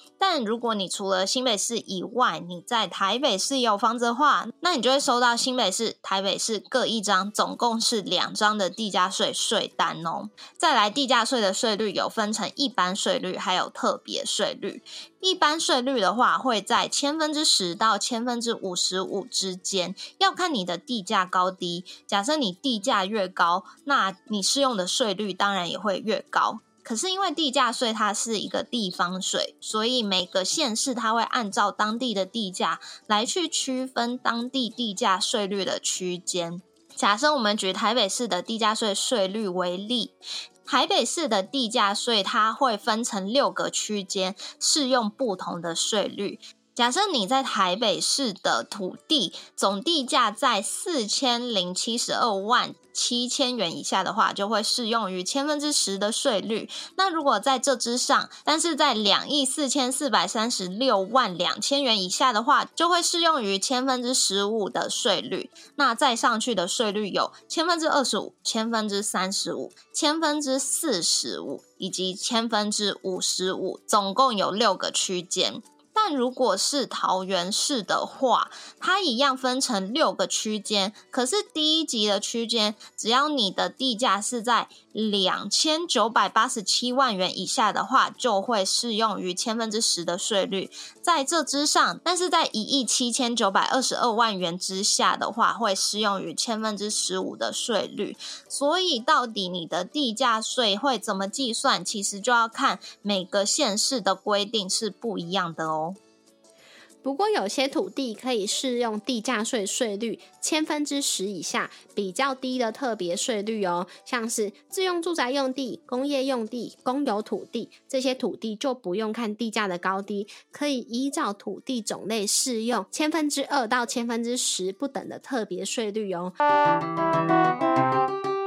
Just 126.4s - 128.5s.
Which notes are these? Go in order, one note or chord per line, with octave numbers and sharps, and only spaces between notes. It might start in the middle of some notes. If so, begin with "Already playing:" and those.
Already playing: D4
G4
E3
E3
G3 E4
E3
E4 F#4
B3
C4 E4
C3
G4
G4
G4